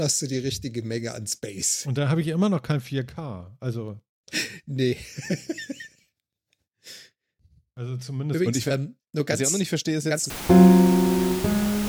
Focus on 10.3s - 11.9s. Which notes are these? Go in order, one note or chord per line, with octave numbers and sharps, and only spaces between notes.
F#3 C4 F4
G#3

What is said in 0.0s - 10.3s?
hast du die richtige Menge an Space. Und da habe ich immer noch kein 4K. Also, Nee. also zumindest. Übrigens, Und ich- ähm, nur Was ganz, ich auch noch nicht verstehe, ist jetzt, ganz